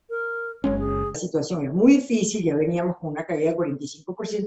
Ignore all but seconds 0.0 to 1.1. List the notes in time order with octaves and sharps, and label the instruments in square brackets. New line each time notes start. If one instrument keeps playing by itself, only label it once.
[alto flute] A#4
[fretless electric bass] F#1 G#3 C#4 [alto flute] C#5
[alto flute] G#4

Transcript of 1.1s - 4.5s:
situación es muy difícil, ya veníamos con una caída del 45%